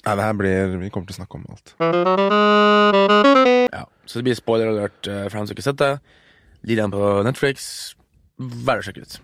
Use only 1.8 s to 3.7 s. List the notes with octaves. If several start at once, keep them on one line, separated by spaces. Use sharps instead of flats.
E3
F3
F#3
G3
G#3
G3
G#3
C#4
C4
B3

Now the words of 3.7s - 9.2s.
Ja, så det blir spoiler alert eh, for dem som ikke har sett det. Ligger den på Netflix. Vær å sjekke ut.